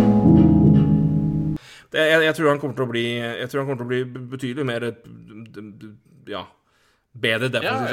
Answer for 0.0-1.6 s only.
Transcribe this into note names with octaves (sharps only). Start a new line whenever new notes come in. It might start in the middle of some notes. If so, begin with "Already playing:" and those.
Already playing: A2 G#3 B3
E2 C#3 E3 G#3 D#4
D#3 G#3 C#4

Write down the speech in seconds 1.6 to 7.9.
det, jeg, jeg tror han kommer til å bli Jeg tror han kommer til å bli betydelig mer Ja bedre defensivt Ja, ja.